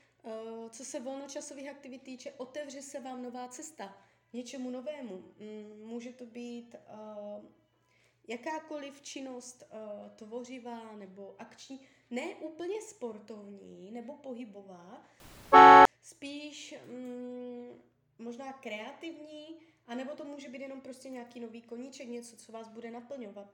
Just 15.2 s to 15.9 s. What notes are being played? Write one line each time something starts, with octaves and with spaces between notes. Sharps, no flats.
C#4 F#4 A4 C#5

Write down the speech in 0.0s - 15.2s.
Eh, co se volnočasových aktivit týče, otevře se vám nová cesta něčemu novému. Mm, může to být eh, jakákoliv činnost eh, tvořivá nebo akční, ne úplně sportovní nebo pohybová,